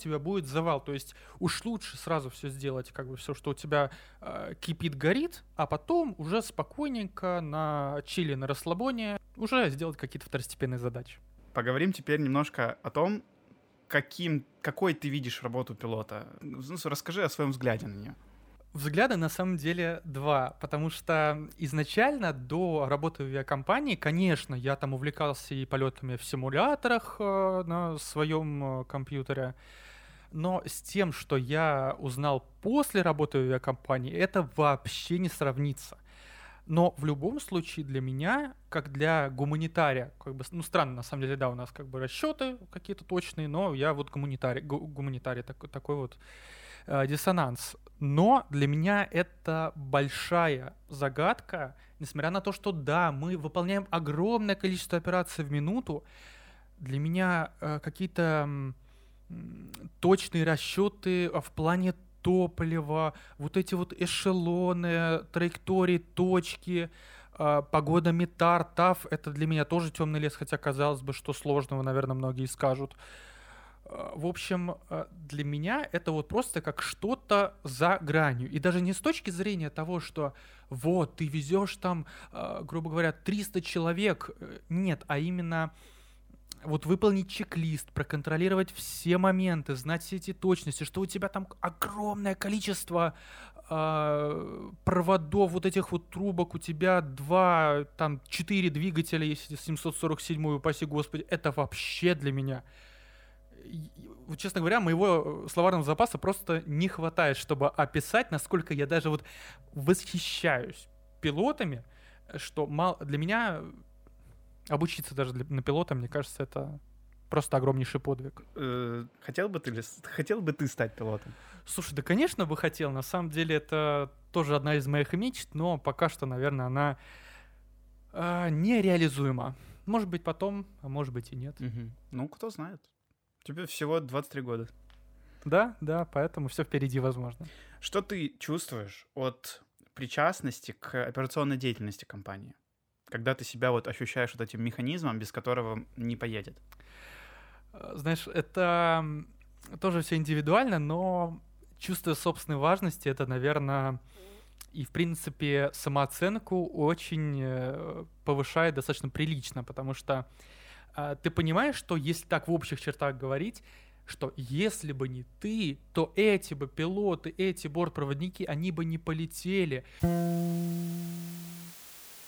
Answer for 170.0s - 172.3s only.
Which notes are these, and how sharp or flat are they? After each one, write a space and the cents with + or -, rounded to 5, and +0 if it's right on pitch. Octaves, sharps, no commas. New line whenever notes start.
F3 -40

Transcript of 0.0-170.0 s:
тебя будет завал. То есть уж лучше сразу все сделать, как бы все, что у тебя э, кипит, горит, а потом уже спокойненько на чили, на расслабоне уже сделать какие-то второстепенные задачи. Поговорим теперь немножко о том, каким, какой ты видишь работу пилота. Ну, расскажи о своем взгляде на нее. Взгляда на самом деле два, потому что изначально до работы в авиакомпании, конечно, я там увлекался и полетами в симуляторах э, на своем э, компьютере, но с тем, что я узнал после работы в авиакомпании, это вообще не сравнится. Но в любом случае для меня, как для гуманитария, как бы, ну странно, на самом деле, да, у нас как бы расчеты какие-то точные, но я вот гуманитарий, гуманитарий такой, такой вот э, диссонанс. Но для меня это большая загадка, несмотря на то, что да, мы выполняем огромное количество операций в минуту, для меня э, какие-то э, точные расчеты в плане топлива, вот эти вот эшелоны, траектории, точки, э, погода метар, ТАФ, это для меня тоже темный лес, хотя казалось бы, что сложного, наверное, многие скажут. В общем, э, для меня это вот просто как что-то за гранью. И даже не с точки зрения того, что вот, ты везешь там, э, грубо говоря, 300 человек. Нет, а именно вот выполнить чек-лист, проконтролировать все моменты, знать все эти точности, что у тебя там огромное количество э, проводов, вот этих вот трубок, у тебя два, там, четыре двигателя, если 747, упаси господи, это вообще для меня честно говоря, моего э, словарного запаса просто не хватает, чтобы описать, насколько я даже вот восхищаюсь пилотами, что мало, для меня обучиться даже для, на пилота, мне кажется, это просто огромнейший подвиг. Э, хотел бы ты хотел бы ты стать пилотом? Слушай, да, конечно бы хотел. На самом деле это тоже одна из моих мечт, но пока что, наверное, она э, нереализуема. Может быть, потом, а может быть и нет. Угу. Ну, кто знает. Тебе всего 23 года. Да, да, поэтому все впереди возможно. Что ты чувствуешь от причастности к операционной деятельности компании? Когда ты себя вот ощущаешь вот этим механизмом, без которого не поедет? Знаешь, это тоже все индивидуально, но чувство собственной важности— это, наверное, и, в принципе, самооценку очень э, повышает достаточно прилично, потому что ты понимаешь, что если так в общих чертах говорить, что если бы не ты, то эти бы пилоты, эти бортпроводники, они бы не полетели.